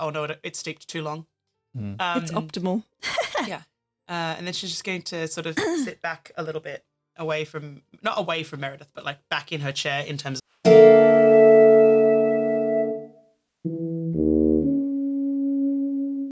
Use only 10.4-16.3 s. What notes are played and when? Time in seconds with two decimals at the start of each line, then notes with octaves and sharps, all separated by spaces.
10.65 D3 A#3 A4 E5
13.65 E3
14.14 D#2
14.64 C#4